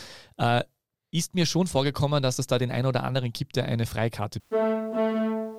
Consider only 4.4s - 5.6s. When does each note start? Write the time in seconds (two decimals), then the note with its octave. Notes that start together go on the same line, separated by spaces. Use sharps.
4.53 A3
4.94 A3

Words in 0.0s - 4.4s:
äh, ist mir schon vorgekommen, dass es da den einen oder anderen gibt, der eine Freikarte